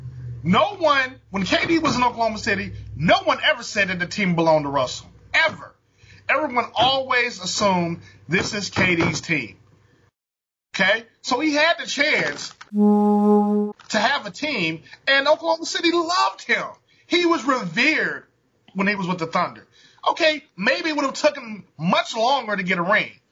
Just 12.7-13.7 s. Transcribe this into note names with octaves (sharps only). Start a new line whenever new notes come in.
G#3